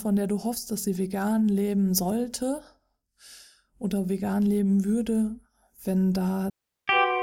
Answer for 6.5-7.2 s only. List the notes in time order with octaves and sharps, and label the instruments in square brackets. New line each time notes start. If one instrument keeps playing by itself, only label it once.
[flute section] F#4 B4 F#5 C6 [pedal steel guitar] G4